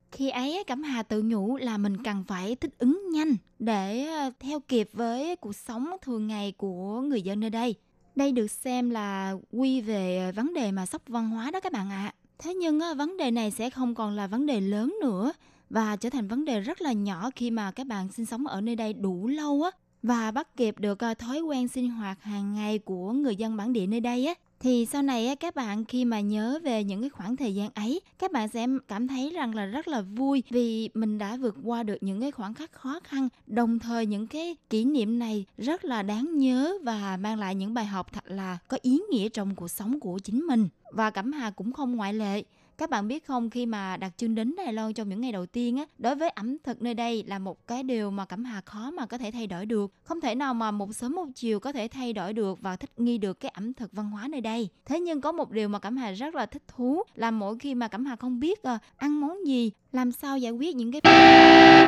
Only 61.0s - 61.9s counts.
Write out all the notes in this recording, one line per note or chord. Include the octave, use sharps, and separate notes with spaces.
E4 G4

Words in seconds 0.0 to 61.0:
Khi ấy Cẩm Hà tự nhủ là mình cần phải thích ứng nhanh để à, theo kịp với cuộc sống thường ngày của người dân nơi đây đây được xem là quy về vấn đề mà sốc văn hóa đó các bạn ạ. À. Thế nhưng vấn đề này sẽ không còn là vấn đề lớn nữa và trở thành vấn đề rất là nhỏ khi mà các bạn sinh sống ở nơi đây đủ lâu á và bắt kịp được à, thói quen sinh hoạt hàng ngày của người dân bản địa nơi đây á thì sau này các bạn khi mà nhớ về những cái khoảng thời gian ấy, các bạn sẽ cảm thấy rằng là rất là vui vì mình đã vượt qua được những cái khoảng khắc khó khăn. Đồng thời những cái kỷ niệm này rất là đáng nhớ và mang lại những bài học thật là có ý nghĩa trong cuộc sống của chính mình. Và cẩm hà cũng không ngoại lệ các bạn biết không khi mà đặt chân đến Đài Loan trong những ngày đầu tiên á, đối với ẩm thực nơi đây là một cái điều mà Cẩm Hà khó mà có thể thay đổi được. Không thể nào mà một sớm một chiều có thể thay đổi được và thích nghi được cái ẩm thực văn hóa nơi đây. Thế nhưng có một điều mà Cẩm Hà rất là thích thú là mỗi khi mà Cẩm Hà không biết à, ăn món gì, làm sao giải quyết những cái